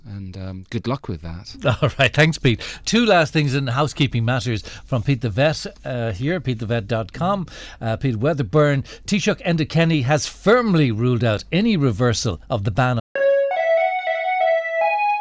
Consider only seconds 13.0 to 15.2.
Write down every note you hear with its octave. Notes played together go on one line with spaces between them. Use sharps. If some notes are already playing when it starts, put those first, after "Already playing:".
C#5
F#5
E5
F#5
F#5
E5
F#5
E5
G#5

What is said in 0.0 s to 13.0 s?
And um, good luck with that. All right, thanks, Pete. Two last things in housekeeping matters from Pete the Vet uh, here, petethevet.com. Uh, Pete Wedderburn, Taoiseach Enda Kenny has firmly ruled out any reversal of the ban